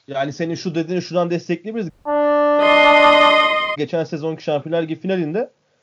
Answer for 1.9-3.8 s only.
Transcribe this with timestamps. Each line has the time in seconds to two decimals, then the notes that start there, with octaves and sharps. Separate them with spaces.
2.08 D4
2.61 D#5 C6